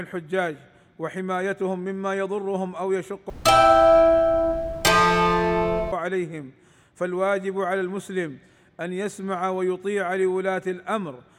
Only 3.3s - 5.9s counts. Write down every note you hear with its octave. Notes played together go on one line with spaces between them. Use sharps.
E4 G5
F3 A3